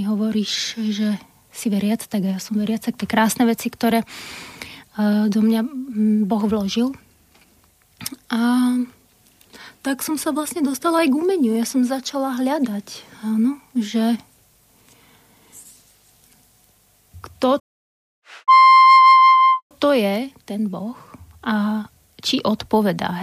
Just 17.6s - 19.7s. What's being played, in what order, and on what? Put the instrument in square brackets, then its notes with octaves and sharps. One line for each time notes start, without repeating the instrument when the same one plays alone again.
[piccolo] C6